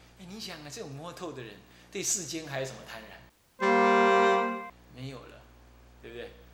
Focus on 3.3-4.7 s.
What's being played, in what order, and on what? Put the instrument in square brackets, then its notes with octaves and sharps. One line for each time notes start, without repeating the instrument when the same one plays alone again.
[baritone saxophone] G3 [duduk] A#3 [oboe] C5